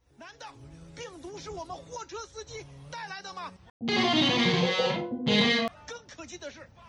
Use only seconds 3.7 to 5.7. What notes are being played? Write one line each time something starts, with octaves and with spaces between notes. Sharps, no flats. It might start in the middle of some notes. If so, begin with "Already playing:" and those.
A#3
G#4
B2 F#4
F4
B2 D#4
C#4
B3 F4
A#3
F#3 A#4
F3
F#3 B4
B4
F4
B3
G#3 A#4
A#3 A#4